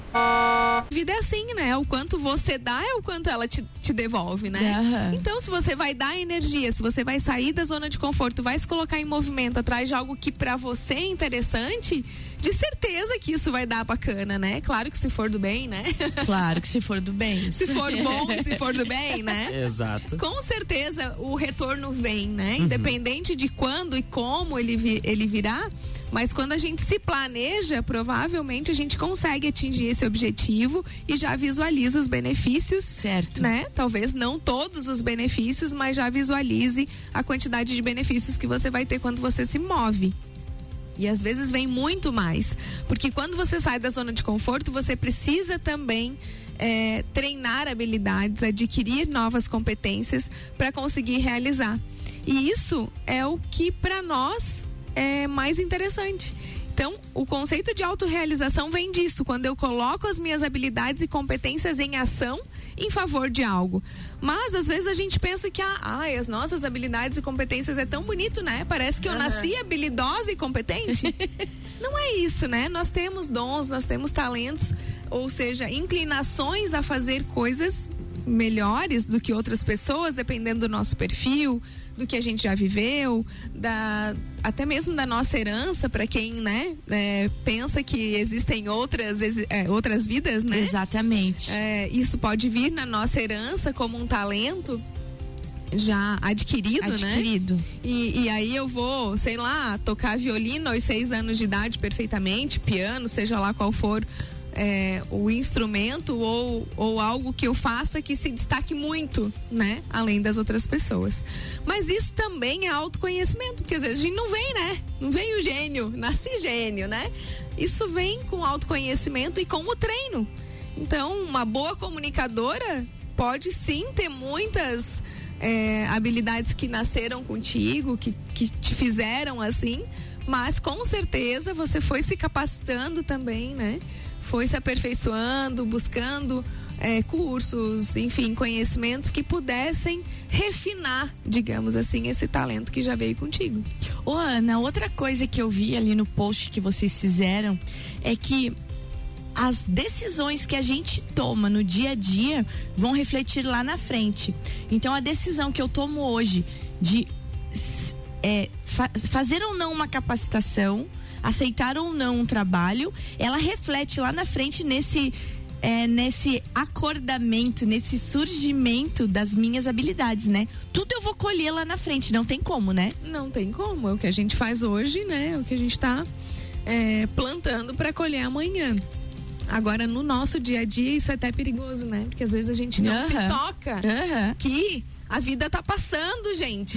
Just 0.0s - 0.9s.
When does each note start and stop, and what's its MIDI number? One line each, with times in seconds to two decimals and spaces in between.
0.14 0.79 58
0.14 0.79 78